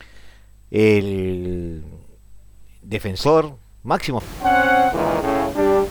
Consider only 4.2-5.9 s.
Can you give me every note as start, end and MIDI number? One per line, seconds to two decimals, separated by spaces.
4.42 4.87 60
4.42 4.87 61
4.42 4.87 72
4.42 4.87 78
4.92 5.21 37
4.92 5.21 46
4.92 5.21 51
4.92 5.21 52
4.92 5.21 56
5.22 5.46 45
5.22 5.46 49
5.55 5.80 55
5.55 5.80 62
5.55 5.80 67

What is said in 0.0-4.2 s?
El defensor, máximo